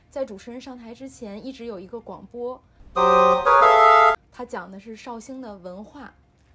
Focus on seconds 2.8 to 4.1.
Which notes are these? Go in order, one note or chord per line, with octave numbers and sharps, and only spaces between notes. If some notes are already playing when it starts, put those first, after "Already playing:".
F#3 G4 C5 D#6
G#4 A#4 B4 C#5
G#4 A4 E5 F5